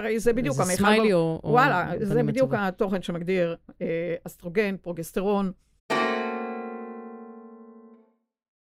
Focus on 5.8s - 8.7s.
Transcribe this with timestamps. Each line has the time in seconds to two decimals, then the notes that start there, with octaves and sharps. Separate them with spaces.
5.90 A3 A#3 C4 C#4 F#4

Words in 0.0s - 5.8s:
הרי זה בדיוק המיכל. זה סמיילי או, או וואלה, זה בדיוק עצובות. התוכן שמגדיר אה, אסטרוגן, פרוגסטרון,